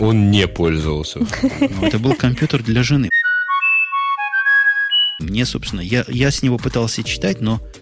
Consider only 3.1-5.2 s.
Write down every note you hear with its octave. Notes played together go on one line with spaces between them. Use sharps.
A#6
F#6
C#6
E7
C#6
G#5
G6
G#6
G#6
F#7